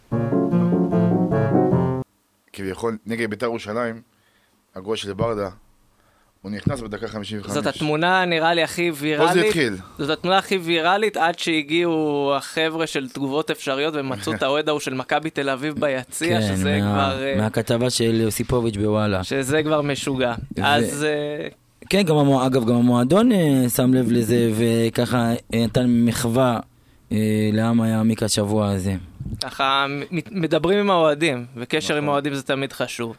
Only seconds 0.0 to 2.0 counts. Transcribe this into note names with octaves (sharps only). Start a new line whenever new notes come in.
A#2 C#3
F#3 A3 C#4 F4
A#2 F3
F#3 A3 C#4 F4
A2 F3
F#3 C4 D#4 F#4
A2 C#3
F#3 C4 D#4 F#4
F2 C3